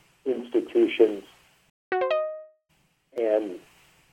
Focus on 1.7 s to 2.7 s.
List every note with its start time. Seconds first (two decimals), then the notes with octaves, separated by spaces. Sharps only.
1.92 F#4
2.01 C5
2.11 D#5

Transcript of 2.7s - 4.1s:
and